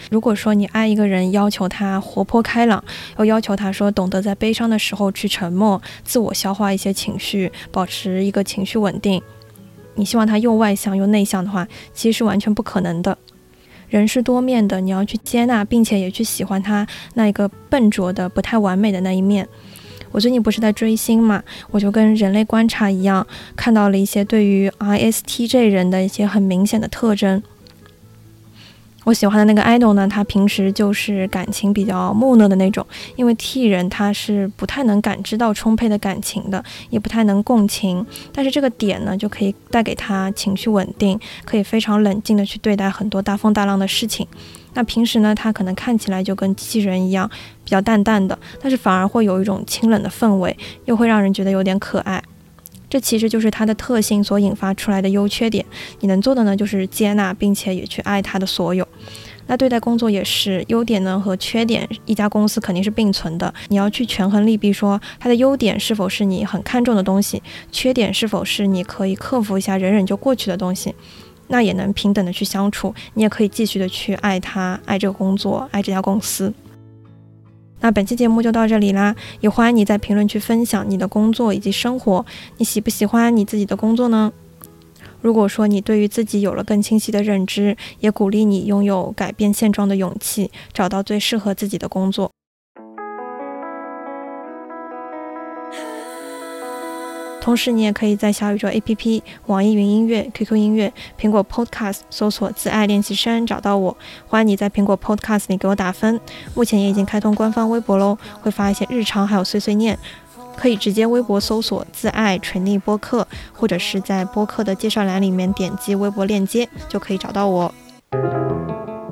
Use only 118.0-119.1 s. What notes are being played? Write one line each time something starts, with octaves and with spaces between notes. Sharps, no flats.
C3 G#4
F4
C3 E4 G#4
E2
A3
A3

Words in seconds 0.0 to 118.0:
如果说你爱一个人，要求他活泼开朗，又要求他说懂得在悲伤的时候去沉默，自我消化一些情绪，保持一个情绪稳定，你希望他又外向又内向的话，其实是完全不可能的。人是多面的，你要去接纳，并且也去喜欢他那一个笨拙的、不太完美的那一面。我最近不是在追星嘛，我就跟人类观察一样，看到了一些对于 ISTJ 人的一些很明显的特征。我喜欢的那个 idol 呢，他平时就是感情比较木讷的那种，因为 T 人他是不太能感知到充沛的感情的，也不太能共情，但是这个点呢，就可以带给他情绪稳定，可以非常冷静的去对待很多大风大浪的事情。那平时呢，他可能看起来就跟机器人一样，比较淡淡的，但是反而会有一种清冷的氛围，又会让人觉得有点可爱。这其实就是它的特性所引发出来的优缺点。你能做的呢，就是接纳，并且也去爱它的所有。那对待工作也是，优点呢和缺点，一家公司肯定是并存的。你要去权衡利弊，说它的优点是否是你很看重的东西，缺点是否是你可以克服一下、忍忍就过去的东西。那也能平等的去相处，你也可以继续的去爱他、爱这个工作、爱这家公司。那本期节目就到这里啦，也欢迎你在评论区分享你的工作以及生活，你喜不喜欢你自己的工作呢？如果说你对于自己有了更清晰的认知，也鼓励你拥有改变现状的勇气，找到最适合自己的工作。同时，你也可以在小宇宙 APP、网易云音乐、QQ 音乐、苹果 Podcast 搜索“自爱练习生”找到我。欢迎你在苹果 Podcast 里给我打分。目前也已经开通官方微博喽，会发一些日常还有碎碎念，可以直接微博搜索“自爱纯力播客”，或者是在播客的介绍栏里面点击微博链接就可以找到我。